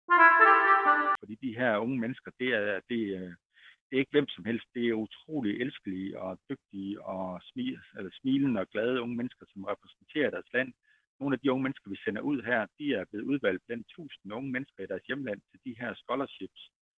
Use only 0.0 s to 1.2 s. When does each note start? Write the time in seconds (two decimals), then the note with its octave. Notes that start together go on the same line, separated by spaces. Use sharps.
0.10 F4
0.19 E4
0.41 A4
0.45 G4
0.66 G4
0.87 D4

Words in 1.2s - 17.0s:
fordi de her unge mennesker, det er, det, er, det er ikke hvem som helst, det er utrolig elskelige og dygtige og smil, eller smilende og glade unge mennesker, som repræsenterer deres land. Nogle af de unge mennesker, vi sender ud her, de er blevet udvalgt blandt tusind unge mennesker i deres hjemland til de her scholarships,